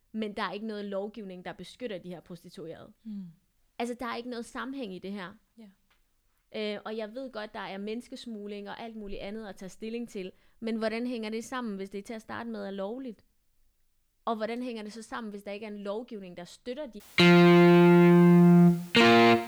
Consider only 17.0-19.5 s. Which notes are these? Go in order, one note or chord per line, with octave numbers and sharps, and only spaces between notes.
F3
A#3 F4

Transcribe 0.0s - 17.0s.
men der er ikke noget lovgivning, der beskytter de her prostituerede. Mm. Altså, der er ikke noget sammenhæng i det her. Ja. Øh, og jeg ved godt, der er menneskesmugling og alt muligt andet at tage stilling til. Men hvordan hænger det sammen, hvis det til at starte med er lovligt? Og hvordan hænger det så sammen, hvis der ikke er en lovgivning, der støtter de